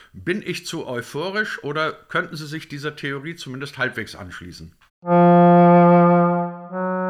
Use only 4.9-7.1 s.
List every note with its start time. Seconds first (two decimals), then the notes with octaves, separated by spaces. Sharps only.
5.05 F3
6.67 F#3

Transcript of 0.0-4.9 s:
Bin ich zu euphorisch oder könnten Sie sich dieser Theorie zumindest halbwegs anschließen?